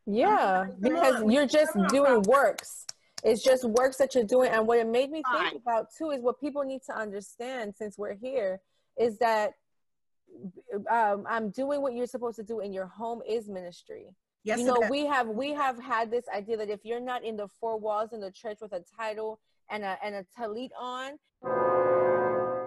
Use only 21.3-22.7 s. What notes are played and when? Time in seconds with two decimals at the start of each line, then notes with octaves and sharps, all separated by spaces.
21.45 A1 D2 B2 F3 B3 C5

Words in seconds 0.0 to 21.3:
Yeah, because you're just doing works. It's just works that you're doing. And what it made me think about too is what people need to understand since we're here is that um, I'm doing what you're supposed to do in your home is ministry. Yes, you know, we have we have had this idea that if you're not in the four walls in the church with a title and a and a talit on,